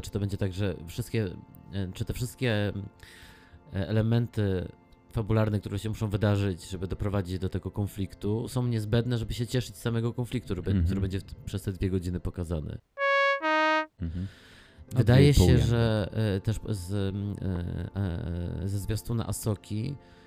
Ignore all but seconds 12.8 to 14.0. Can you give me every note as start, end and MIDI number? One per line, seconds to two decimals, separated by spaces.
13.00 13.37 73
13.43 13.81 63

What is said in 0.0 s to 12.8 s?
Czy to będzie tak, że wszystkie, czy te wszystkie elementy fabularne, które się muszą wydarzyć, żeby doprowadzić do tego konfliktu, są niezbędne, żeby się cieszyć z samego konfliktu, mm -hmm. który będzie w, przez te dwie godziny pokazany.